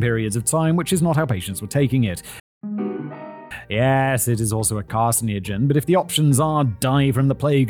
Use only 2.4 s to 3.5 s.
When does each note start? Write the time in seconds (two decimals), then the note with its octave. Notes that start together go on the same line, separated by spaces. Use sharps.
2.63 G#3
2.78 B3 D#4 F#4 G4 B4
2.98 D3
3.11 D#5 E5 A5 A#5